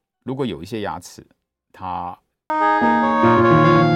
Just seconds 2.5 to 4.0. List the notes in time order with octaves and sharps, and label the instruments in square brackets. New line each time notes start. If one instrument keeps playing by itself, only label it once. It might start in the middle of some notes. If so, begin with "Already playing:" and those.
Already playing: [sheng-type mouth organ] D#4
G#4
[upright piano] A#3 [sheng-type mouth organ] D#4
[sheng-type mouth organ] C#5
[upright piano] A#2 [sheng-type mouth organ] F4
[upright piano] A#2
[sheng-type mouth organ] C#5
[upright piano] D#3
[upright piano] F3 [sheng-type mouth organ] F5
[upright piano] F3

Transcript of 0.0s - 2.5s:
如果有一些牙齿，它